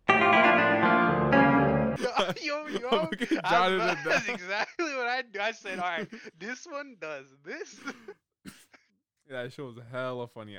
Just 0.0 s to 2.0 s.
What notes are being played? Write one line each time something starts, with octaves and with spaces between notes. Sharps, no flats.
A2 G4
F4
F3 A#3 E4
D4 F4
A2 D4
F3 A#3
D2
C#3 G3 A#3 C#4
D2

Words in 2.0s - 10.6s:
yo, yo. I fucking I jotted it That's down. exactly what I do. I said, all right, this one does this. That shit was hella funny.